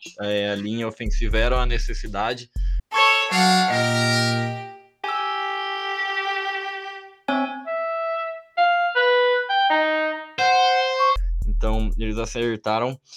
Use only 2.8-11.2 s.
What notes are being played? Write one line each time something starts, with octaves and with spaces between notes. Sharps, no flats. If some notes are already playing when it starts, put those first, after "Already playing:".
A4 C#5 A5 C#6 G#6
F#3 D4 F5 F#5
A#2 G4 A#4 D#5
G4 G#5 E6
C4 C#5 E5 G#5
E5
F5
B4
G5
D#4
C5 F#5
C#6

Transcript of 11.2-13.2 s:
então eles acertaram.